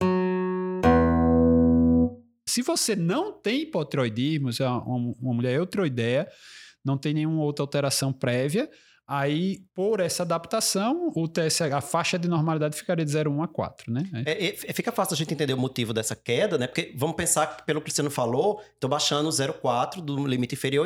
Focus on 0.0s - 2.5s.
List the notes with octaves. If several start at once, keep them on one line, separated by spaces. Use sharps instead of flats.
F#3
E2 B3